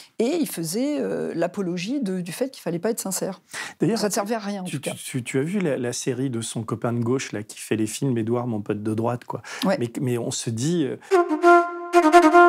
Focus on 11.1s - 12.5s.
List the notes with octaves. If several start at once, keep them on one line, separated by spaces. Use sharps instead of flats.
G4
F4
D#4
F4
F4
D#4
F4
D#4
F4